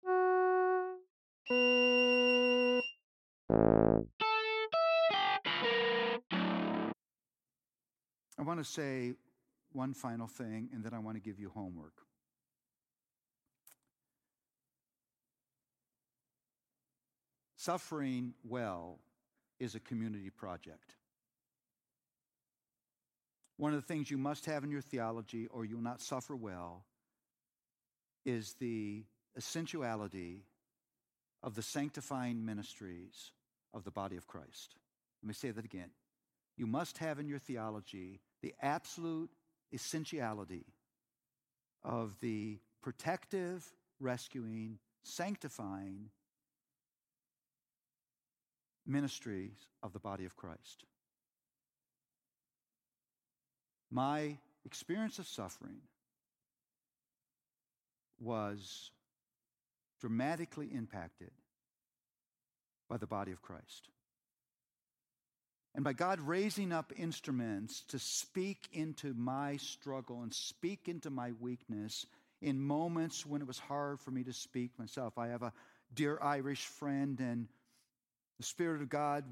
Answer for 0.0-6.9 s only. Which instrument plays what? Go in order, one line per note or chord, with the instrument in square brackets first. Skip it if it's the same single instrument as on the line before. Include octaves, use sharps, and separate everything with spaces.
[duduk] F#4
[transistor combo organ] B3 B4 [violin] F7
[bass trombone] A1
[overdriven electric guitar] A4
E5
G#4 G5
F4 B4
B3 A#4
A2 F#3